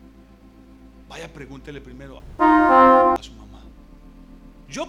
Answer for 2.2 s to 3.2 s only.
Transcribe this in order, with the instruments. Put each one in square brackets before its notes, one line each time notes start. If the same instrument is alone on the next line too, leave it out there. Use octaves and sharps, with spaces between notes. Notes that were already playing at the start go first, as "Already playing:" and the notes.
[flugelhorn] D#4 [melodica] F4
[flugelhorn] C4